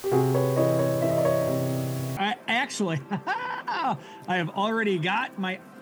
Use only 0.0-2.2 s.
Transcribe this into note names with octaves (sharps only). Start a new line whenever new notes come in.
G4
C3 F#4 G#4
B4 C#5
E3 C#5 D#5
C#5 D#5
E3 E5
D#5
D5
C#5 D#5
C3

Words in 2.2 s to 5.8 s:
I actually, I have already got my